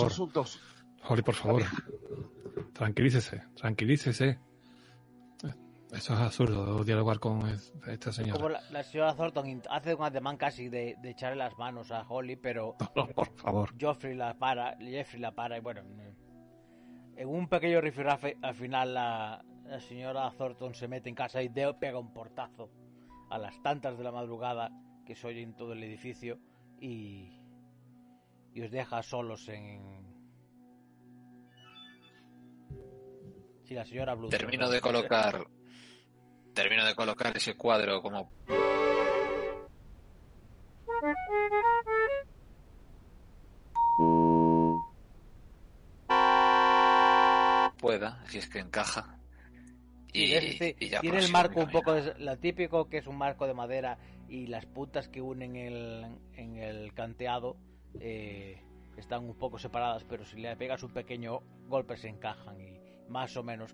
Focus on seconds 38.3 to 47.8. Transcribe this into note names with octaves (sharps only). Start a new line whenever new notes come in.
D4 G4 A4 B4 C#5
A#4
D4
F#5
G#4
G#4
A#4
A4
C#5
A#5
E2
C4 F#4 A#4 G5 A5 B5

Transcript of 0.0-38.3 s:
asuntos. Holly, por favor. Tranquilícese, tranquilícese. Eso es absurdo, dialogar con esta señora. Como la, señora Thornton hace un ademán casi de, echarle las manos a Holly, pero. por favor. Jeffrey la para, Jeffrey la para y bueno. En un pequeño rifirrafe, al final la, señora Thornton se mete en casa y Deo pega un portazo a las tantas de la madrugada que se oye en todo el edificio y. y os deja solos en, Si la señora Blue. Termino de colocar termino de colocar ese cuadro como